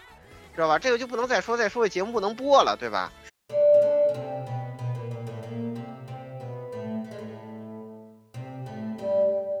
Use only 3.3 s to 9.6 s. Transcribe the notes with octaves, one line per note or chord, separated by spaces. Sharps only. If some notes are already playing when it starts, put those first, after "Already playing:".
D3 D4
C#4
D3 D4
C#4
C3 C4
B2 B3
B2 B3
A#2 A#3
A#2 A#3
A2 A3
A#2 A#3
C3 C4
C3 C4
B2 B3
A2 A3
A3
G#3
A2 A3
C3 C4
A2 A3
G2 G3